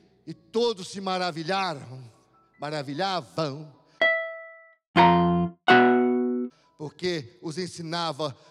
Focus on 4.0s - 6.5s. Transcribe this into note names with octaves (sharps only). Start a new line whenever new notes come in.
E5
F2 F4 G4 A#5
B3 F#4 E5 F#5